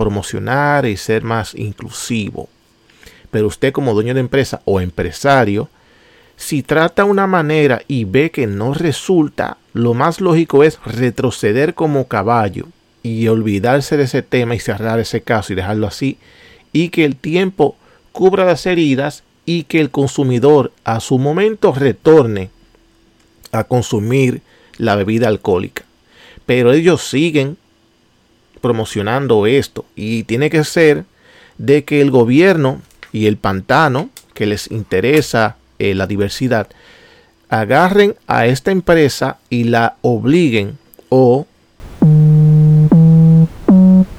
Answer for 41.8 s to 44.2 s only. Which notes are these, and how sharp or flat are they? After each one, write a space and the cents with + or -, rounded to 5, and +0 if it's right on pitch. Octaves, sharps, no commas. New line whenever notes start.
D#3 -30
E3 -30
F#3 +15